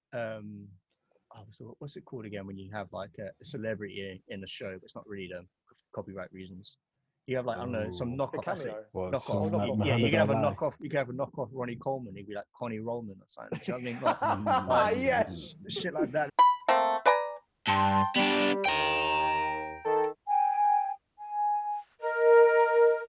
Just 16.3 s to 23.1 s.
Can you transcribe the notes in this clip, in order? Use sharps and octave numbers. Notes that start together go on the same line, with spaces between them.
B5
A3 A#3 C4
B4 D5 G#5 A#5
G2 G5 A5 C6
G3 B3 D4
D#2 G5 A#5
D#3 A4
G5 G#5
G#5
A#4 D#5